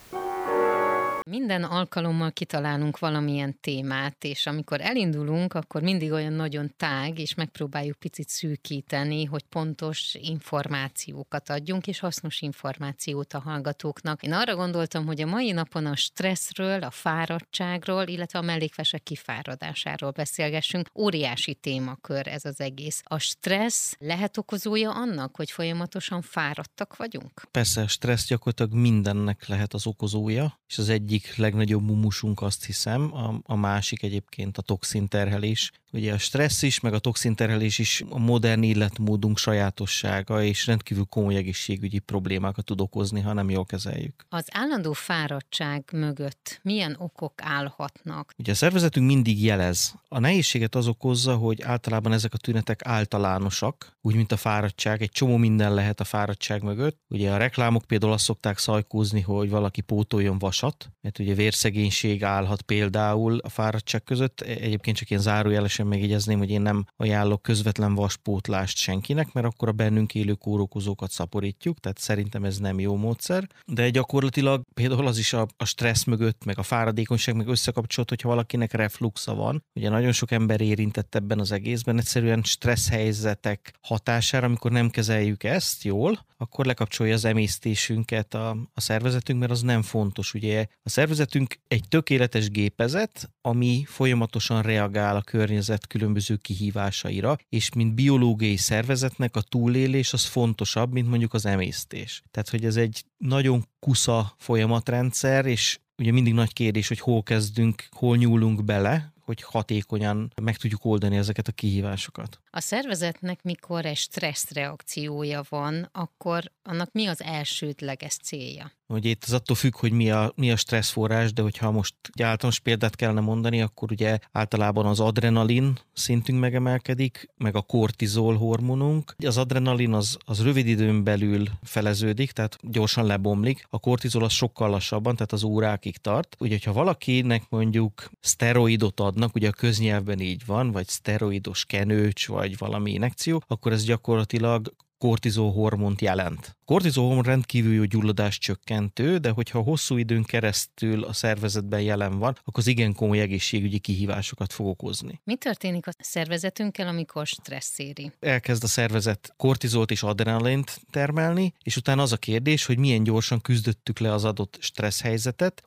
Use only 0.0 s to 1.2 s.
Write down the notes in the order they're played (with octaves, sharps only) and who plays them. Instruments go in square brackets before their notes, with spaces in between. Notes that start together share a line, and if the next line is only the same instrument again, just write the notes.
[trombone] F#2 [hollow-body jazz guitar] F#4 F#5 G5
[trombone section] G#2 B2 D4 [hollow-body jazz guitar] F#4 G#4 A#4 [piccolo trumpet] C#5